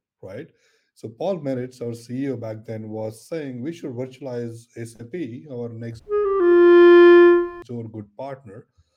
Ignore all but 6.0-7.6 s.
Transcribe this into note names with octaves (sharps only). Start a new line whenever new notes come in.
G#4
G4
F4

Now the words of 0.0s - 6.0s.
right so Paul Maritz, our CEO back then, was saying we should virtualize SAP, our next